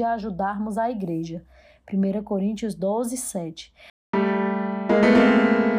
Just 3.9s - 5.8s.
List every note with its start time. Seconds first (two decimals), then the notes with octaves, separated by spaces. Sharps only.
4.13 G3 A3
4.89 G#3 A#3
5.03 A3 B3
5.15 A#3 C4